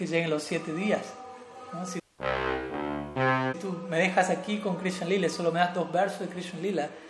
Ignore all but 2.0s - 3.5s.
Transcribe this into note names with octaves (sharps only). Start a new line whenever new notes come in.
C2
D2
C3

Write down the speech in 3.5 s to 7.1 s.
tú me dejas aquí con Krishna Lila, solo me das dos versos de Krishna Lila,